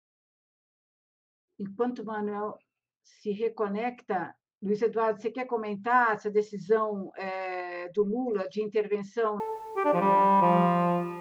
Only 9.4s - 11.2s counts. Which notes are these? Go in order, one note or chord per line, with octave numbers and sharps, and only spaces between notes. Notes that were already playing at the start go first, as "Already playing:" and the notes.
Already playing: A4
G4
D4
F3
G3
F3